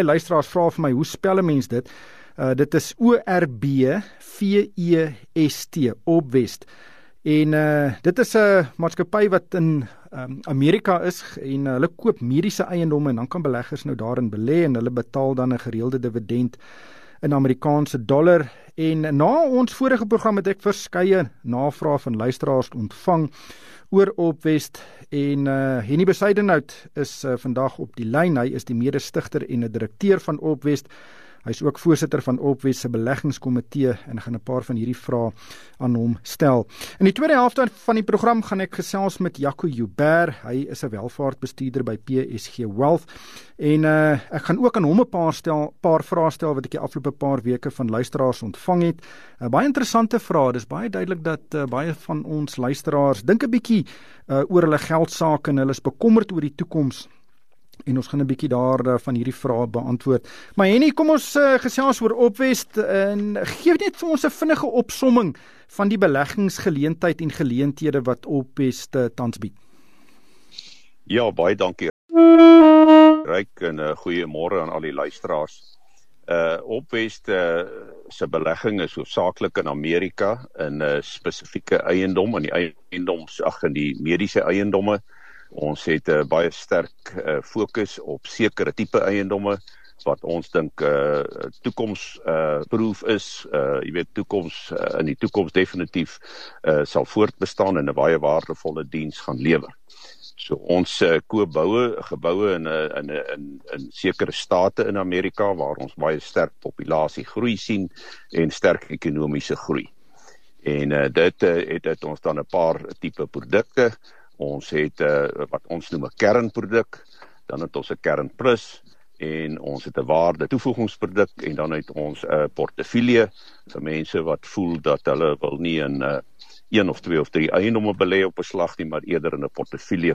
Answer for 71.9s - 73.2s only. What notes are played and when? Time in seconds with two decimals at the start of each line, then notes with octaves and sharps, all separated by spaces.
72.12 E4
72.36 E4
72.61 D#4
72.85 D#4